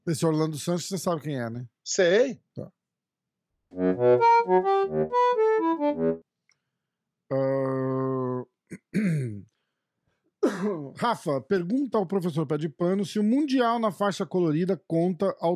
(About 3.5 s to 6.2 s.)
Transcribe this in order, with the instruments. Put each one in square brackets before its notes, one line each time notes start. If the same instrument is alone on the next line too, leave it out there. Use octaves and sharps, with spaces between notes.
[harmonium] F#2
B2
A#4
F#3
G4
D#2
B4
A4
E4
D4
E2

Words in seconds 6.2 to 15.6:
Ah, Rafa, pergunta ao professor Pé de Pano se o Mundial na faixa colorida conta ao